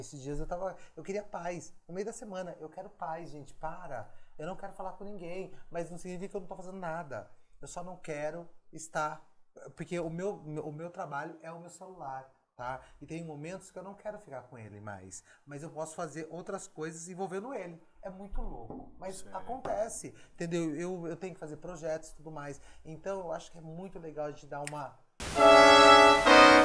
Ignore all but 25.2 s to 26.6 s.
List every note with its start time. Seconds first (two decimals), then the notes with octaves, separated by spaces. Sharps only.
25.37 C#4 D4 G#4 E5
26.25 B3 C#4 D#4 A#4 C5 D#5